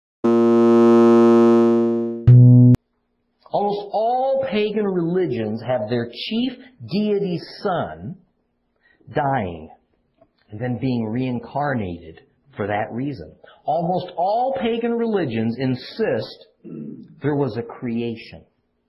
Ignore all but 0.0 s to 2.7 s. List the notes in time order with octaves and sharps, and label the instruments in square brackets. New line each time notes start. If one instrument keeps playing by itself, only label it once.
[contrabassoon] A#2
[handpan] B2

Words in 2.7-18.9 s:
Almost all pagan religions have their chief deity son dying and then being reincarnated for that reason. Almost all pagan religions insist there was a creation